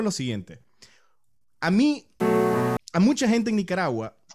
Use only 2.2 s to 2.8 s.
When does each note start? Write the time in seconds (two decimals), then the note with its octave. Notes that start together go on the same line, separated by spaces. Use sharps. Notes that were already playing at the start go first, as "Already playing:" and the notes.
Already playing: B2 F#3 A3 F#4
2.52 B2